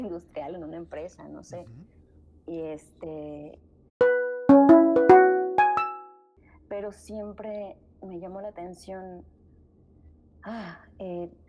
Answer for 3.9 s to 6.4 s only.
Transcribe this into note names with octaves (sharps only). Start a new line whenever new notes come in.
B4
C#4
E4
B4
F#4
G#5
E6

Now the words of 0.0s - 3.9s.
industrial, en una empresa, no sé. Y este,